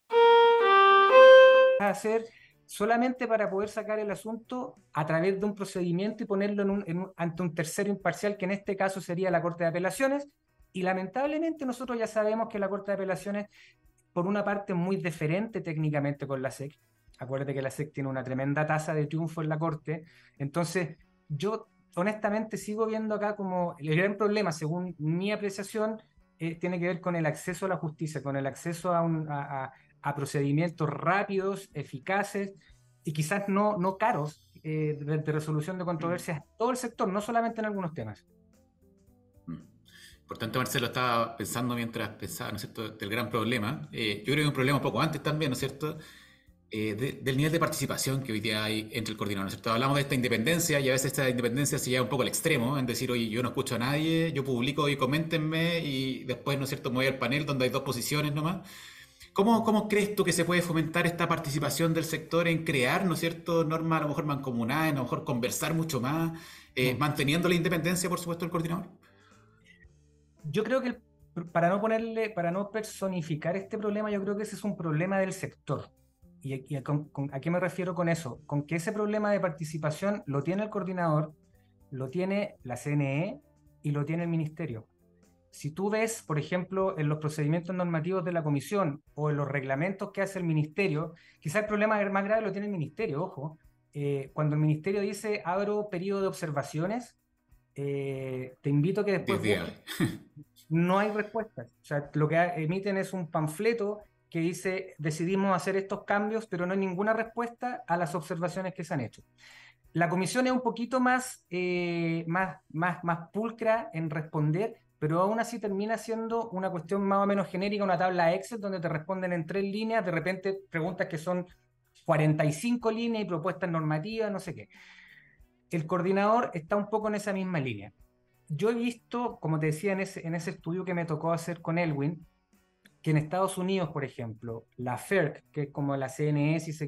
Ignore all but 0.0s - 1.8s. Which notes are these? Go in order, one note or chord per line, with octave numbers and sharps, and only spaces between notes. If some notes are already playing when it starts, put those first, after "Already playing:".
A#4
G4
C5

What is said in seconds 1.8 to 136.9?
a hacer solamente para poder sacar el asunto a través de un procedimiento y ponerlo ante un tercero imparcial, que en este caso sería la Corte de Apelaciones, y lamentablemente nosotros ya sabemos que la Corte de Apelaciones, por una parte, es muy diferente técnicamente con la SEC. Acuérdate que la SEC tiene una tremenda tasa de triunfo en la Corte. Entonces, yo honestamente sigo viendo acá como el gran problema, según mi apreciación, eh, tiene que ver con el acceso a la justicia, con el acceso a, un, a, a procedimientos rápidos, eficaces y quizás no, no caros eh, de, de, resolución de controversias todo el sector, no solamente en algunos temas. Por tanto, Marcelo estaba pensando mientras pensaba, ¿no es cierto?, del gran problema. Eh, yo creo que un problema un poco antes también, ¿no es cierto?, eh, de, del nivel de participación que hoy día hay entre el coordinador, ¿no es cierto? Hablamos de esta independencia y a veces esta independencia se lleva un poco al extremo, en decir, oye, yo no escucho a nadie, yo publico y coméntenme y después, ¿no es cierto?, me voy al panel donde hay dos posiciones nomás. ¿Cómo, ¿Cómo, crees tú que se puede fomentar esta participación del sector en crear, ¿no es cierto?, normas a lo mejor mancomunadas, a lo mejor conversar mucho más, eh, manteniendo la independencia, por supuesto, del coordinador? yo creo que para no ponerle, para no personificar este problema, yo creo que ese es un problema del sector. ¿Y, a, con, a, qué me refiero con eso? Con que ese problema de participación lo tiene el coordinador, lo tiene la CNE y lo tiene el ministerio. Si tú ves, por ejemplo, en los procedimientos normativos de la comisión o en los reglamentos que hace el ministerio, quizás el problema más grave lo tiene el ministerio, ojo. Eh, cuando el ministerio dice abro periodo de observaciones, eh, te invito a que después no hay respuestas. O sea, lo que emiten es un panfleto que dice decidimos hacer estos cambios, pero no hay ninguna respuesta a las observaciones que se han hecho. La comisión es un poquito más, eh, más, más, más pulcra en responder, pero aún así termina siendo una cuestión más o menos genérica, una tabla Excel donde te responden en tres líneas, de repente preguntas que son 45 líneas y propuestas normativas, no sé qué el coordinador está un poco en esa misma línea. Yo he visto, como te decía en ese, en ese estudio que me tocó hacer con Elwin, que en Estados Unidos, por ejemplo, la FERC, que es como la CNE, si se